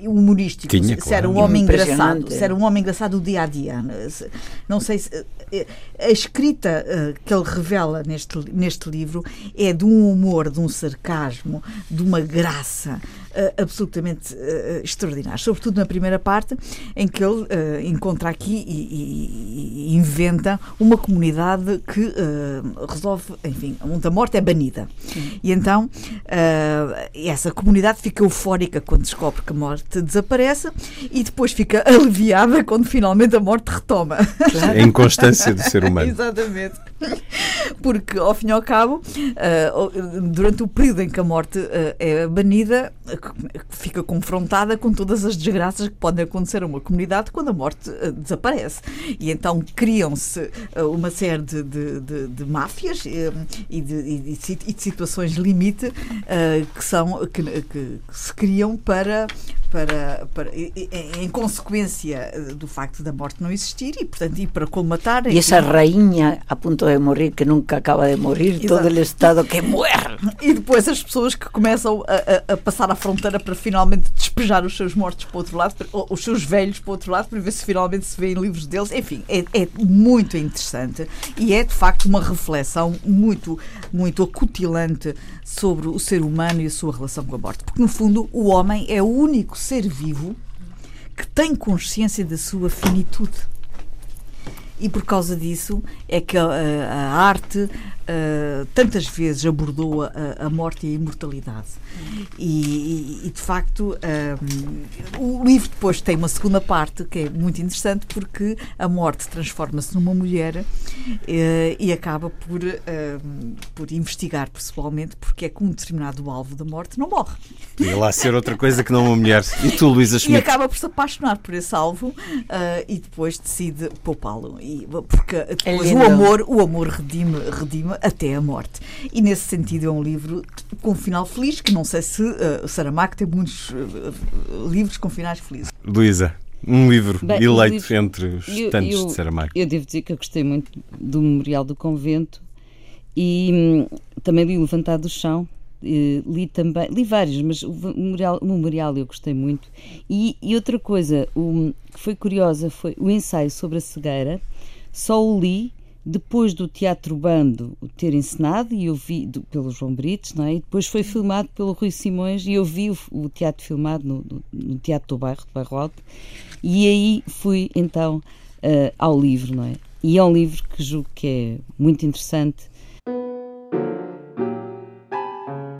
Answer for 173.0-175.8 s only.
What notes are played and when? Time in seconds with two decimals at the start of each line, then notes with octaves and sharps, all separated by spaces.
173.07 B3
173.72 D3 F3 F#3 A#3
174.37 A#2 F#3 G4
175.12 G4 G#5 A5 B5
175.47 C#3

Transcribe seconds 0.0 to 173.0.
Humorístico, tinha, se claro. era um homem engraçado, se era um homem engraçado do dia a dia. Não sei se. A escrita uh, que ele revela neste, neste livro é de um humor, de um sarcasmo, de uma graça uh, absolutamente uh, extraordinários, sobretudo na primeira parte, em que ele uh, encontra aqui e, e, e, inventa uma comunidade que resolve, enfim, onde a morte é banida. Sim. E então essa comunidade fica eufórica quando descobre que a morte desaparece e depois fica aliviada quando finalmente a morte retoma. Claro. A inconstância do ser humano. Exatamente. Porque, ao fim e ao cabo, durante o período em que a morte é banida, fica confrontada com todas as desgraças que podem acontecer a uma comunidade quando a morte desaparece. E então criam-se uma série de, de, de, de máfias de, e, de, situações limite que são que, que, que, se criam para para, para em, consequência do facto da morte não existir e portanto e para colmatar e essa rainha a ponto de morrer que nunca acaba de morrer Exato. todo o estado que morre e depois as pessoas que começam a, a, a passar a fronteira para finalmente despejar os seus mortos para o outro lado, os seus velhos para o outro lado, para ver se finalmente se vêem livros deles. Enfim, é, é muito interessante e é de facto uma reflexão muito, muito acutilante sobre o ser humano e a sua relação com a morte. Porque, no fundo, o homem é o único ser vivo que tem consciência da sua finitude e por causa disso é que a, a arte, uh, tantas vezes abordou a, a, morte e a imortalidade. E, e, e de facto, um, o livro depois tem uma segunda parte que é muito interessante porque a morte transforma-se numa mulher uh, e acaba por, uh, por investigar pessoalmente porque é que um determinado alvo da morte não morre. Podia lá ser outra coisa que não uma mulher. E tu, Luísa Schmidt? E acaba por se apaixonar por esse alvo e depois decide poupá-lo. Porque depois é o amor, o amor redime, redime até a morte. E nesse sentido é um livro com um final feliz, que não sei se uh, Saramago tem muitos uh, livros com finais felizes. Luísa, um livro Bem, eleito livro, entre os eu, tantos eu, de Saramago. Eu devo dizer que eu gostei muito do Memorial do Convento e hum, também li o Levantado do Chão. li também, li vários, mas o memorial, o memorial eu gostei muito. E, e outra coisa o, que foi curiosa foi o ensaio sobre a cegueira. Só o li depois do Teatro Bando ter encenado, e eu vi do, pelo João Brites, não é? e depois foi filmado pelo Rui Simões, e eu vi o, o teatro filmado no, no, no, Teatro do Bairro, do Bairro Alto, e aí fui então uh, ao livro, não é? E é um livro que julgo que é muito interessante,